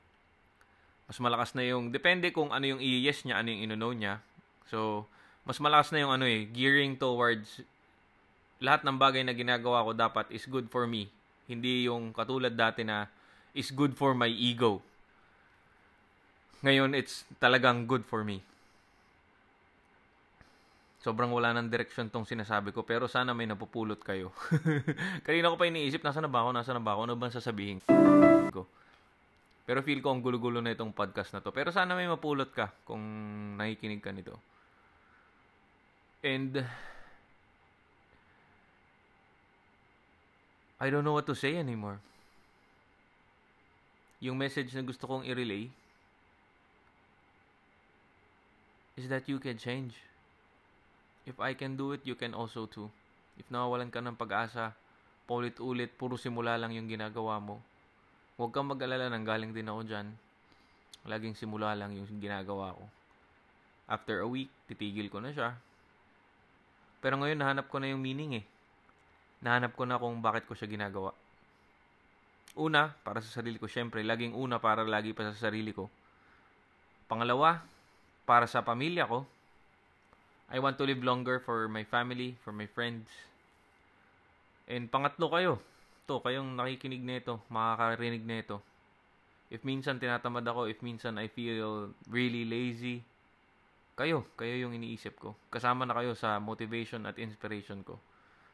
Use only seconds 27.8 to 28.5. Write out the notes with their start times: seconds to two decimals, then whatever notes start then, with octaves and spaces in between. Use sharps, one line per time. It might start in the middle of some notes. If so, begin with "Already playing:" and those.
27.89 D3 G3 D4 E4 E5
28.05 D4 D5
28.22 E4 E5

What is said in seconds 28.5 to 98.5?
ko? Pero feel ko ang gulo-gulo na itong podcast na to. Pero sana may mapulot ka kung nakikinig ka nito. And I don't know what to say anymore. Yung message na gusto kong i-relay is that you can change. If I can do it, you can also too. If nawawalan ka ng pag-asa, paulit-ulit, puro simula lang yung ginagawa mo. Huwag kang mag-alala nang galing din ako dyan. Laging simula lang yung ginagawa ko. After a week, titigil ko na siya. Pero ngayon, nahanap ko na yung meaning eh nahanap ko na kung bakit ko siya ginagawa. Una, para sa sarili ko. Siyempre, laging una para lagi pa sa sarili ko. Pangalawa, para sa pamilya ko. I want to live longer for my family, for my friends. And pangatlo kayo. To, kayong nakikinig nito, makakarinig nito. If minsan tinatamad ako, if minsan I feel really lazy, kayo, kayo yung iniisip ko. Kasama na kayo sa motivation at inspiration ko.